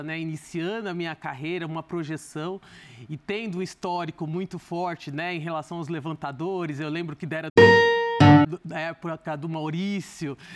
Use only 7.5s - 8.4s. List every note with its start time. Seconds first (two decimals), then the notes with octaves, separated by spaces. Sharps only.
7.57 A#4
8.20 D3